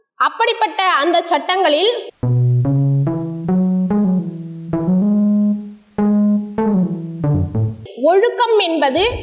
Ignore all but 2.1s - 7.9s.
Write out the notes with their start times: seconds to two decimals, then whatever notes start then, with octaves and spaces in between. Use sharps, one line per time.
2.23 B2
2.65 C#3
3.07 E3
3.49 F#3
3.91 G#3
4.05 F#3
4.18 E3
4.73 E3
4.87 F#3
5.02 G#3
5.98 G#3
6.58 A3
6.66 G#3
6.74 F#3
6.82 E3
7.24 D3
7.34 F#2
7.55 A2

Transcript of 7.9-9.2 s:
ஒழுக்கம் என்பது